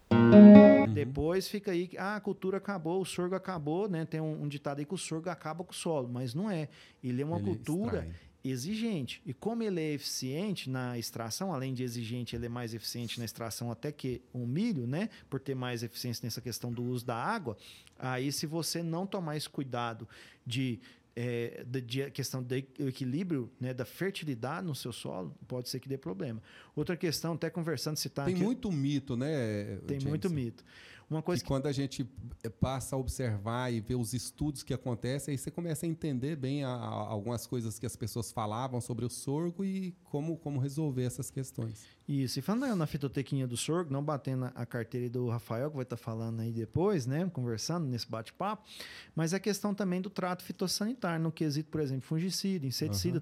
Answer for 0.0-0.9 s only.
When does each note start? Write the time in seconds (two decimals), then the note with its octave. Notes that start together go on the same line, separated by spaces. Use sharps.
0.11 A#2
0.32 G#3
0.55 C#4